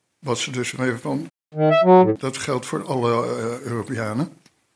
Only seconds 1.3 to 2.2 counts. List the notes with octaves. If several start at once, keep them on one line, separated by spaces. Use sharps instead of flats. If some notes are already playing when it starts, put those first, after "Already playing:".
D#3
E5
F#3
A2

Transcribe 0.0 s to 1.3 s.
Wat ze dus even van.